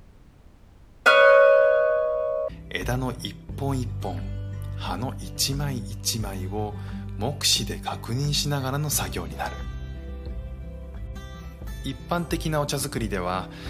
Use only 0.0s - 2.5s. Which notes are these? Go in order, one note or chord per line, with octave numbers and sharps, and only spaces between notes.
B4 C#5 D#5 F6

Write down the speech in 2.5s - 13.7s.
枝の一本一本葉の一枚一枚を目視で確認しながらの作業になる。一般的なお茶作りでは